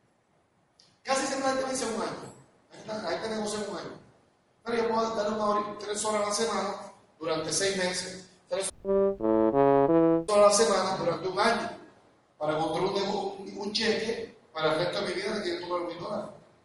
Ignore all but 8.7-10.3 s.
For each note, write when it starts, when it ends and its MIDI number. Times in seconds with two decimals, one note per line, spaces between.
8.85 9.08 55
9.20 9.50 45
9.53 9.84 49
9.88 10.17 52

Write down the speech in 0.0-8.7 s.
Casi siempre la gente dice un año ahí tenemos un año. Pero yo puedo dar una hora, tres horas a la semana durante seis meses, tres